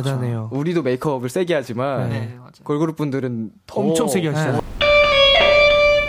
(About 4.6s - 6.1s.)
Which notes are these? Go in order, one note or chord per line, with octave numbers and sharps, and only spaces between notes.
D5
D5
C#5
E5
D5
D5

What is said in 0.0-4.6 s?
대단해요. 우리도 메이크업을 세게 하지만 네, 걸그룹 분들은 더 엄청 세게 하시죠.